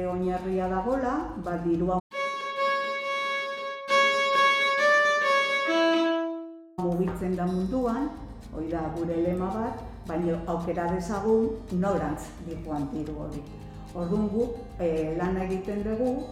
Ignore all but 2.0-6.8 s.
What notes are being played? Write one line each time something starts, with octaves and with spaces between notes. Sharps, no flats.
C#5
C#5
C#5
C#5
C#5
D5
C#5
E4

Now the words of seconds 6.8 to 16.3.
mugitzen da munduan, hori da gure lema bat, baina aukera dezagun norantz dihoan diru hori. Orduan guk e, lan egiten dugu,